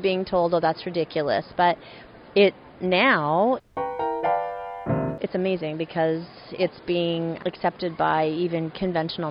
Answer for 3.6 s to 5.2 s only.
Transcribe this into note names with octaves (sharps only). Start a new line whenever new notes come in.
B4 G5 A#5 C#6
E4 A#4 G5 A#5
B4 D5 F5 G5 A5 B5
A#1 D#2 C3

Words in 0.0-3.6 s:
being told, "Oh, that's ridiculous." But it now